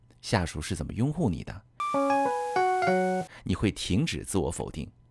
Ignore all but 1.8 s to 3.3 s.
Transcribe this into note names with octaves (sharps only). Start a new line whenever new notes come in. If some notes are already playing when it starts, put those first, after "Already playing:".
Already playing: D6
C#4
G#5
B4
F#4 F#5
F5
F#3 F#5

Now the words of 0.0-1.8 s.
下属是怎么拥护你的，